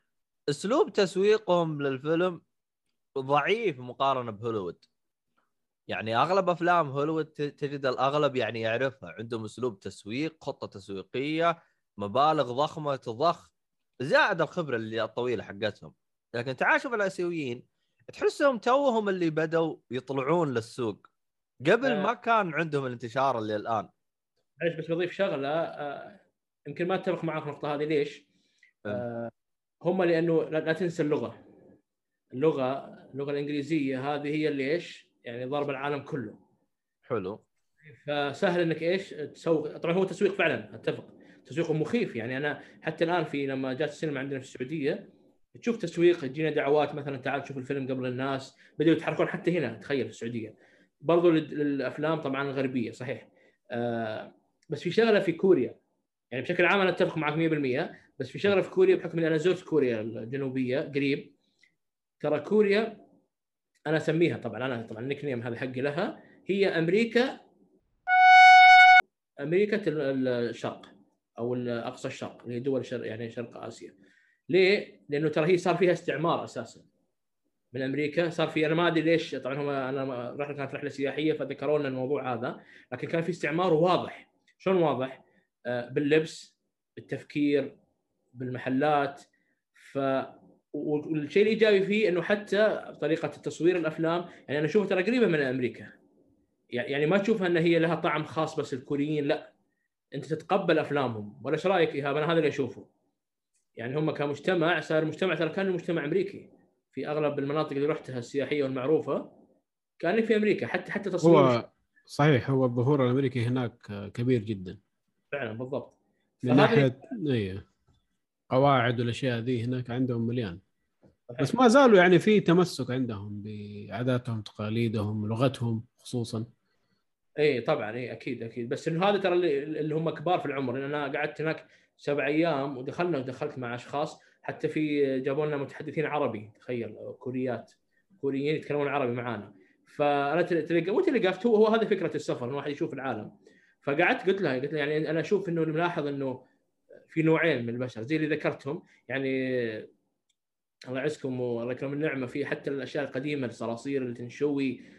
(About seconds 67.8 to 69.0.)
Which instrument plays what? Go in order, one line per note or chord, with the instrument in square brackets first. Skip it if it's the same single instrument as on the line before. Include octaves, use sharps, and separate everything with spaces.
[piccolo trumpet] F#5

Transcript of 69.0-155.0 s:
أمريكا ال- ال- الشرق أو اقصى الشرق اللي هي دول شرق يعني شرق آسيا. ليه؟ لأنه ترى هي صار فيها استعمار أساسا. من أمريكا صار في أنا ما أدري ليش طبعا هم أنا رحلة كانت رحلة سياحية فذكروا لنا الموضوع هذا لكن كان في استعمار واضح. شلون واضح؟ آه، باللبس بالتفكير بالمحلات. ف والشيء الإيجابي فيه إنه حتى طريقة تصوير الأفلام يعني أنا أشوفها ترى قريبة من أمريكا. يعني ما تشوفها ان هي لها طعم خاص بس الكوريين لا. أنت تتقبل أفلامهم. ولا إيش رأيك إيهاب؟ أنا هذا اللي أشوفه. يعني هم كمجتمع صار مجتمع ترى كان مجتمع أمريكي. في أغلب المناطق اللي رحتها السياحية والمعروفة كان في أمريكا حتى حتى تصميم هو صحيح هو الظهور الأمريكي هناك كبير جدا. فعلا بالضبط. من ناحيه أيوه قواعد والأشياء ذي هناك عندهم مليان. بس ما زالوا يعني في تمسك عندهم بعاداتهم تقاليدهم لغتهم خصوصا. اي طبعا اي أكيد أكيد. بس إنه هذا ترى اللي, اللي هم كبار في العمر. لأن أنا قعدت هناك سبع أيام ودخلنا ودخلت مع أشخاص حتى في جابوا لنا متحدثين عربي تخيل كوريات كوريين يتكلمون عربي معانا. فأنا تل- تلقى وانت لقيت هو هو هذه فكرة السفر الواحد يشوف العالم. فقعدت قلت لها قلت لها يعني أنا أشوف إنه ملاحظ إنه في نوعين من البشر زي اللي ذكرتهم يعني الله يعزكم والله يكرم النعمة في حتى الأشياء القديمة الصراصير اللي تنشوي